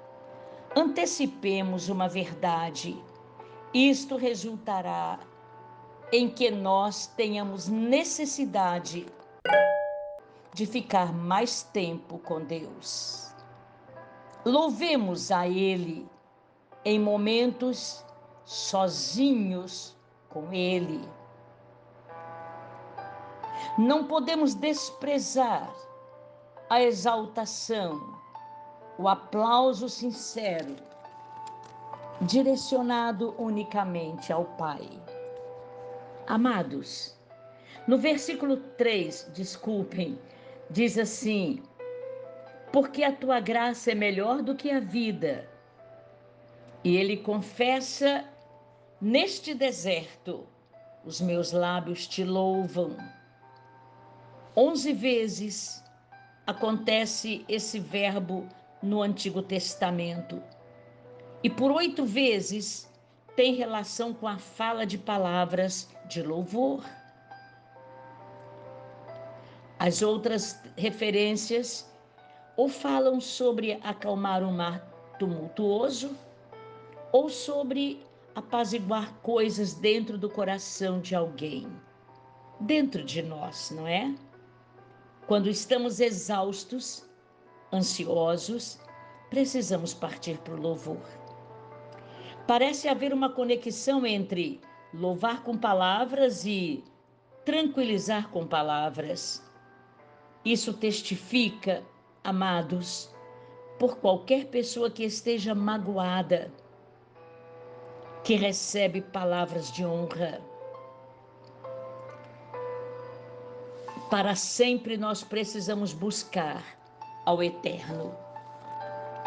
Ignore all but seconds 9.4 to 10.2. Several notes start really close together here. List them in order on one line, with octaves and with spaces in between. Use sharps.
C5 G#5 D5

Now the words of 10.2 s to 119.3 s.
de ficar mais tempo com Deus. Louvemos a Ele em momentos sozinhos com Ele. Não podemos desprezar a exaltação, o aplauso sincero, direcionado unicamente ao Pai. Amados, no versículo 3, desculpem, diz assim: Porque a tua graça é melhor do que a vida. E ele confessa neste deserto: Os meus lábios te louvam. Onze vezes acontece esse verbo no Antigo Testamento. E por oito vezes tem relação com a fala de palavras de louvor. As outras referências ou falam sobre acalmar um mar tumultuoso, ou sobre apaziguar coisas dentro do coração de alguém, dentro de nós, não é? Quando estamos exaustos, ansiosos, precisamos partir para o louvor. Parece haver uma conexão entre louvar com palavras e tranquilizar com palavras. Isso testifica, amados, por qualquer pessoa que esteja magoada, que recebe palavras de honra. Para sempre nós precisamos buscar ao Eterno.